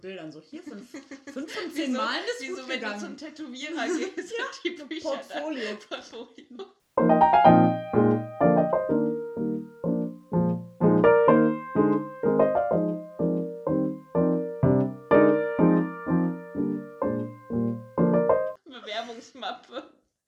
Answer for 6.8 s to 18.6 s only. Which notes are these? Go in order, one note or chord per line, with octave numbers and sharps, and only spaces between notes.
F3 A#3 D#4 C5
D#5 G5
G5 A#5
F5 G#5
A#2 F3 C4 D#4 D#5 G5
A#2 G#3 D#4
D3 F3 A#3 D5 F5
D#5 G5
C5 D#5
D#3 A#3 D4 A#4
D#3 G3 A#3
F3 A#3 D4 C5
A#2 F3 G#3
A#2 F3 G#3 D#4
A#4 D5
D#3 A#3 D#4 C5
D3 G#3 D#4
D#3 G#3 C4 D#4 A#4
C5 D#5
D5 F5
F3 G#3 D#4 C5 D#5
F3 G#3 C4 D#4 A#4 D5
D#3 G3 C4 C5
F3 C4 D#4 A#4 D5
C3 G3 D4
D3 G#3 D#4 A#4 D5
F3 G#3 C4 D#4
F3 C4 D#4
D3 G3 A#3 D4
A#2 G#3 D4 C5
A#2 G3 A#3
D3 F3 A#3 D4 C5
A#4 D5
C5 D#5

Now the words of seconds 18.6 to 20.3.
Bewerbungsmappe.